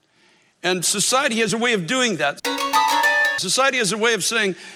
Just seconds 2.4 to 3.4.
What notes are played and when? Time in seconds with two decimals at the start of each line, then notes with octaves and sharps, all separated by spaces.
2.45 C#4 B4 A#5
2.58 C#5 C#6
2.73 A5 B5 D#6
2.88 D4 C#5 E5 A#5
3.03 D5 G#5
3.25 C#5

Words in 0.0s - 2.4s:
And society has a way of doing that.